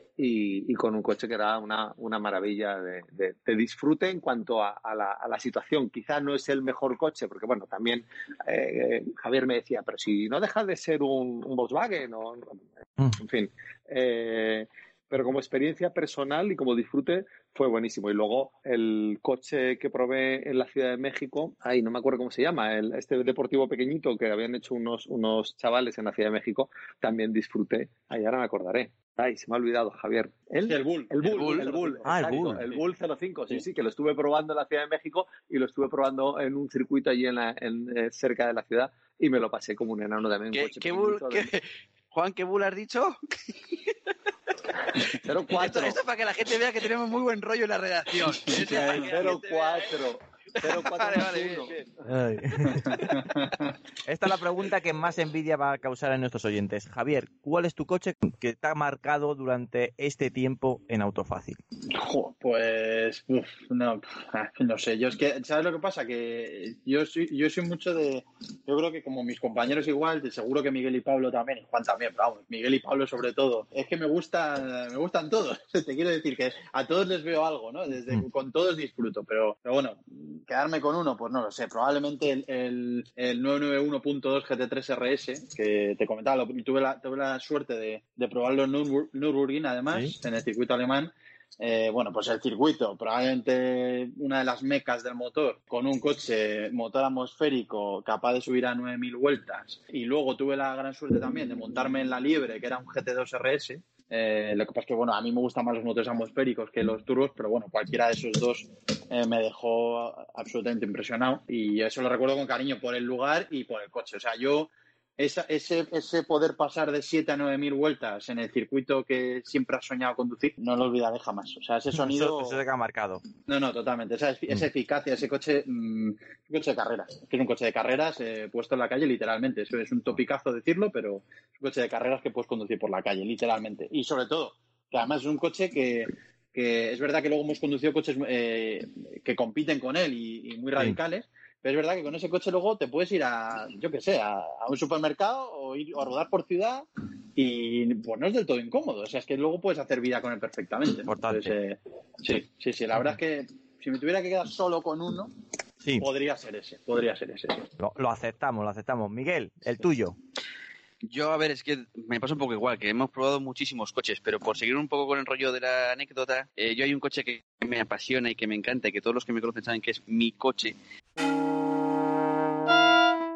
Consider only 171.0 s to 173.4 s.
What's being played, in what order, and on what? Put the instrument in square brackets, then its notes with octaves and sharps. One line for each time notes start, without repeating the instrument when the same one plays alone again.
[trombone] D#3 [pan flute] C#4
[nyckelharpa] E4 [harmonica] F5